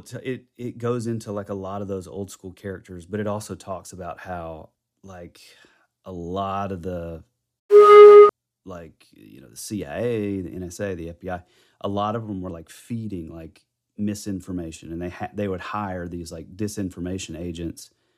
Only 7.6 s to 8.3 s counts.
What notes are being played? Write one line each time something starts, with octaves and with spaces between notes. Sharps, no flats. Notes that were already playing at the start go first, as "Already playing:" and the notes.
G#4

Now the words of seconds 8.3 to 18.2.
like you know the CIA, the NSA, the FBI, a lot of them were like feeding like misinformation, and they ha- they would hire these like disinformation agents